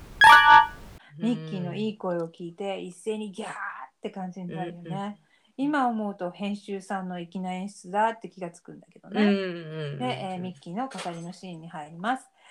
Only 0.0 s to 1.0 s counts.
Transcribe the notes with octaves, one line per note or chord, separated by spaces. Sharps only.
A5 A#5 D6 F#6 G#6